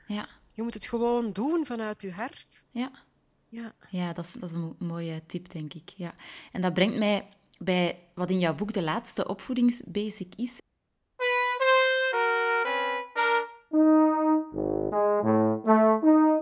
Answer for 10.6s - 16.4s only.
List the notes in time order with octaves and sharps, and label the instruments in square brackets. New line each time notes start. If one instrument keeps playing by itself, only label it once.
[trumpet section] B4
C5
F#4 A#4
C4 C#4 B4
D4 A#4
[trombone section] D#4
G#1
G#3
A2
A3
D#4